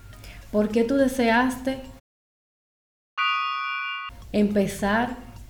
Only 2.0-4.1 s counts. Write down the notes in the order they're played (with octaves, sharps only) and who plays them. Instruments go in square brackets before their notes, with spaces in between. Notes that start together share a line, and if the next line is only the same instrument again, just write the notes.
[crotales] C#6 D#6 F#6 B6 D7 F7